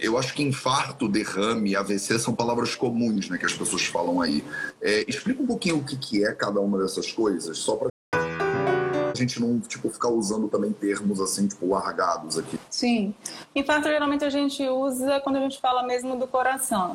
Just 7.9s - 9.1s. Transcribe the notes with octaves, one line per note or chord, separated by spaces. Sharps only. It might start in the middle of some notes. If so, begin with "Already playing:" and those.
E2 B4
G4
C#3 G3
F#4
D4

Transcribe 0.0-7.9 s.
Eu acho que infarto, derrame AVC são palavras comuns né, que as pessoas falam aí. É, explica um pouquinho o que, que é cada uma dessas coisas, só para a